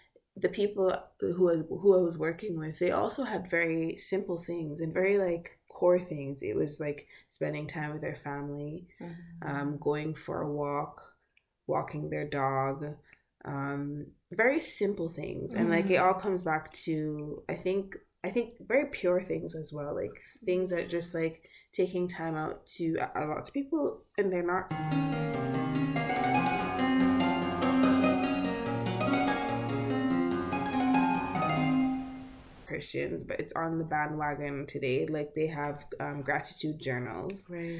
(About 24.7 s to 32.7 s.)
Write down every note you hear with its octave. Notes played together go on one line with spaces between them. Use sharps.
D#3
C#4
A#3
C3
D#3
C#4
A#3 F5
F#5
C3
F#5
F3 G#5
F#5
F#2
C4
F#2
F3 F5
F#2
C4 C#5
F#2 D#5
F#3 D#5
C#4
A#3
A#2
F#3
D#5
C#4
F#5
A#3 G#5
A#2
C#3
C4
F3
F#2
C#3 G#5
G#5
C4
F#5
F3 G#5
F#2
D#3 F#5
D#5
F5
C4